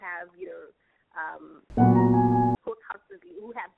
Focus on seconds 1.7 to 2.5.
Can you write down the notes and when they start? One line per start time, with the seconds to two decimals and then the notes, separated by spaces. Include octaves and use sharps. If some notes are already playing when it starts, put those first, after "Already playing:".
1.77 A#2 F#3 B3 F#5
1.95 A#5
2.14 G#5
2.32 G#5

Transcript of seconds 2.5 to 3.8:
who constantly who have